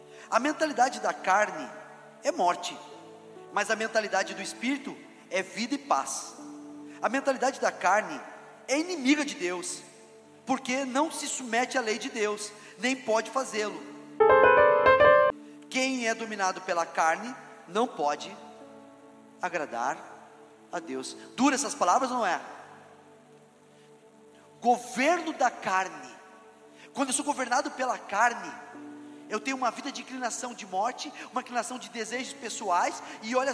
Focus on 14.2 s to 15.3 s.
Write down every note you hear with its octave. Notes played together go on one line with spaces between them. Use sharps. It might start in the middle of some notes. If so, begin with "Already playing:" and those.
Already playing: G#4 A4
C5
B4
D5
C5
D5
C5